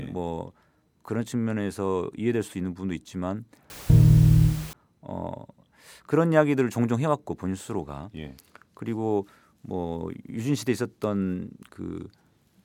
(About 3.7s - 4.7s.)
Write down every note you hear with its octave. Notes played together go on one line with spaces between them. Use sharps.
F1 A#1 A#2 D#3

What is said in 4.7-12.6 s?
어 그런 이야기들을 종종 해왔고 본인 스스로가 예. 그리고 뭐 유신 시대 에 있었던 그,